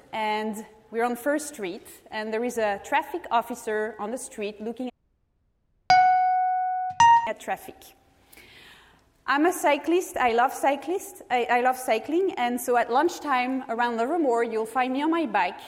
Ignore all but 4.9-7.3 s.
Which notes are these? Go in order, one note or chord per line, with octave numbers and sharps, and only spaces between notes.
F#5
A#5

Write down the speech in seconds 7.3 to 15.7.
at traffic. I'm a cyclist. I love cyclists. I, I, love cycling. And so at lunchtime around the Livermore, you'll find me on my bike.